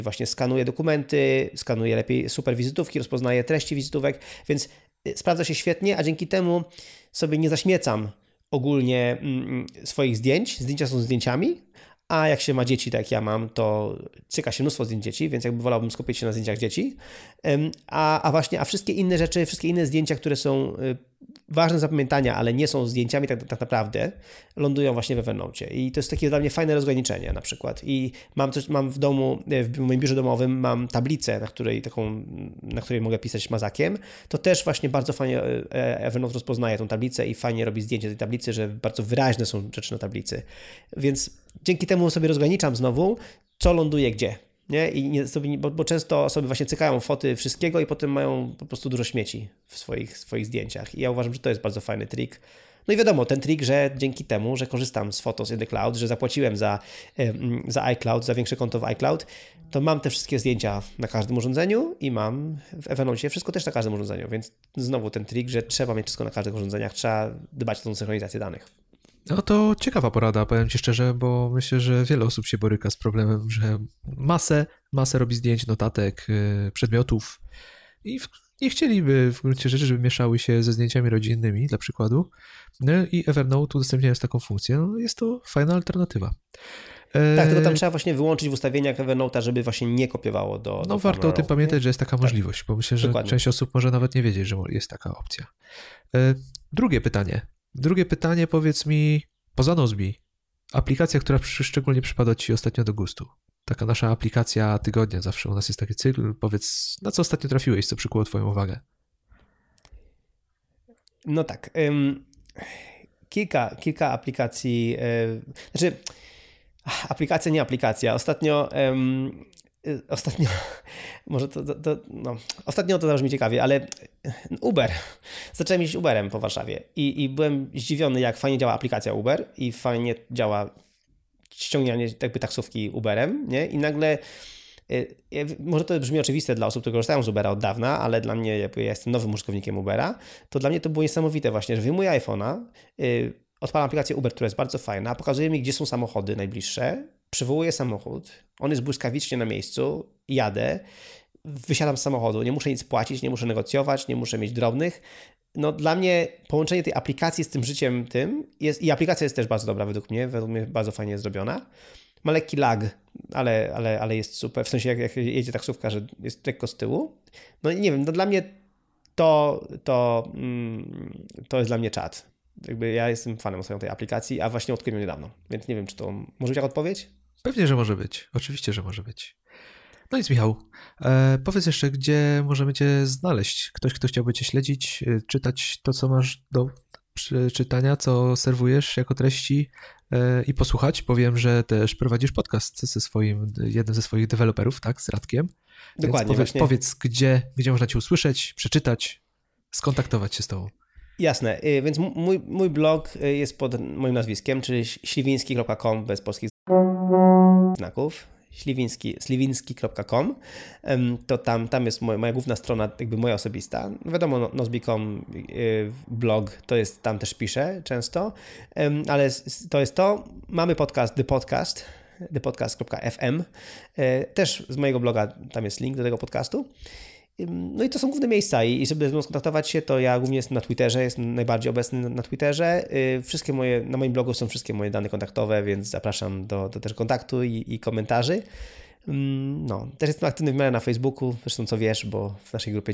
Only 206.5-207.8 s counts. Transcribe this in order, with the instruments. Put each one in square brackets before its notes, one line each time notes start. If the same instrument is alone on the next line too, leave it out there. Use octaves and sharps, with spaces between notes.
[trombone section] F#3
F#3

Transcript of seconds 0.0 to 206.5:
właśnie skanuje dokumenty, skanuje lepiej super wizytówki, rozpoznaje treści wizytówek, więc y, sprawdza się świetnie, a dzięki temu sobie nie zaśmiecam ogólnie mm, mm, swoich zdjęć. Zdjęcia są zdjęciami, a jak się ma dzieci, tak jak ja mam, to cyka się mnóstwo zdjęć dzieci, więc jakby wolałbym skupić się na zdjęciach dzieci. A, a właśnie, a wszystkie inne rzeczy, wszystkie inne zdjęcia, które są y, ważne zapamiętania, ale nie są zdjęciami tak, tak naprawdę, lądują właśnie we Evernote. I to jest takie dla mnie fajne rozgraniczenie na przykład. I mam coś, mam w domu, e, w moim biurze domowym mam tablicę, na której taką, na której mogę pisać mazakiem. To też właśnie bardzo fajnie e, e, Evernote rozpoznaje tą tablicę i fajnie robi zdjęcie tej tablicy, że bardzo wyraźne są rzeczy na tablicy. Więc dzięki temu sobie rozgraniczam znowu, co ląduje gdzie nie? I nie, sobie, bo, bo, często osoby właśnie cykają foty wszystkiego i potem mają po prostu dużo śmieci w swoich, swoich zdjęciach. I ja uważam, że to jest bardzo fajny trik. No i wiadomo, ten trik, że dzięki temu, że korzystam z Photos in the Cloud, że zapłaciłem za, za iCloud, za większe konto w iCloud, to mam te wszystkie zdjęcia na każdym urządzeniu i mam w Evernote wszystko też na każdym urządzeniu, więc znowu ten trik, że trzeba mieć wszystko na każdych urządzeniach, trzeba dbać o tą synchronizację danych. No to ciekawa porada, powiem Ci szczerze, bo myślę, że wiele osób się boryka z problemem, że masę, masę robi zdjęć, notatek, y, przedmiotów i w, nie chcieliby w gruncie rzeczy, żeby mieszały się ze zdjęciami rodzinnymi, dla przykładu. No I Evernote udostępniając taką funkcję, no jest to fajna alternatywa. Tak, tylko tam e, trzeba właśnie wyłączyć w ustawieniach Evernote'a, żeby właśnie nie kopiowało do. No do warto o tym pamiętać, że jest taka tak. możliwość, bo myślę, że Dokładnie. część osób może nawet nie wiedzieć, że jest taka opcja. E, drugie pytanie. Drugie pytanie, powiedz mi, poza Nozbi, aplikacja, która szczególnie przypada Ci ostatnio do gustu. Taka nasza aplikacja tygodnia, zawsze u nas jest taki cykl. Powiedz, na co ostatnio trafiłeś, co przykuło Twoją uwagę? No tak. Um, kilka, kilka aplikacji, yy, znaczy aplikacja, nie aplikacja. Ostatnio um, Y, ostatnio, może to, to, to, no, ostatnio to też mi ciekawie, ale Uber. Zacząłem jeździć Uberem po Warszawie i, i byłem zdziwiony, jak fajnie działa aplikacja Uber i fajnie działa ściąganie jakby taksówki Uberem, nie? I nagle y, może to brzmi oczywiste dla osób, które korzystają z Ubera od dawna, ale dla mnie, jakby ja jestem nowym użytkownikiem Ubera, to dla mnie to było niesamowite właśnie, że wyjmuję iPhone'a, odpalam aplikację Uber, która jest bardzo fajna, pokazuje mi, gdzie są samochody najbliższe, przywołuję samochód, on jest błyskawicznie na miejscu, jadę, wysiadam z samochodu, nie muszę nic płacić, nie muszę negocjować, nie muszę mieć drobnych. No dla mnie połączenie tej aplikacji z tym życiem tym jest, i aplikacja jest też bardzo dobra według mnie, według mnie bardzo fajnie zrobiona. Ma lekki lag, ale, ale, ale jest super, w sensie jak, jak jedzie taksówka, że jest lekko z tyłu. No nie wiem, no dla mnie to, to, mm, to jest dla mnie czat. Jakby ja jestem fanem tej aplikacji, a właśnie odkryłem ją niedawno, więc nie wiem, czy to może być jak odpowiedź? Pewnie, że może być. Oczywiście, że może być. No nic, Michał. E, powiedz jeszcze, gdzie możemy Cię znaleźć? Ktoś, kto chciałby Cię śledzić, e, czytać to, co masz do czytania, co serwujesz jako treści e, i posłuchać. Powiem, że też prowadzisz podcast ze swoim, jednym ze swoich deweloperów, tak, z Radkiem. Dokładnie. Powiedz, powiedz, gdzie, gdzie można Cię usłyszeć, przeczytać, skontaktować się z Tobą. Jasne, y, więc mój, mój blog y, jest pod moim nazwiskiem, czyli śliwiński.com bez polskich